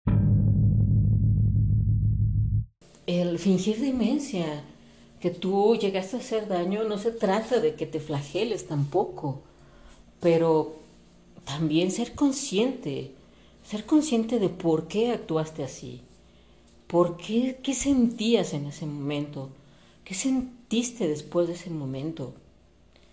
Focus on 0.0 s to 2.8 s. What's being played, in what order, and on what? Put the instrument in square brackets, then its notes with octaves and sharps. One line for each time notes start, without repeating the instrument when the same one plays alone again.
[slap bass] D1 G#1 G2 G3